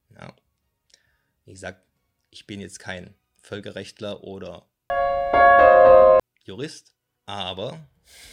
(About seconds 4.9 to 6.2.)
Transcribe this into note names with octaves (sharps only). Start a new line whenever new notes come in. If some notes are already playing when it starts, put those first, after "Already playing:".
Already playing: C#5 F5
C#5 F5
C5 D#5
C5 D#5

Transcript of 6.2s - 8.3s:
Jurist, aber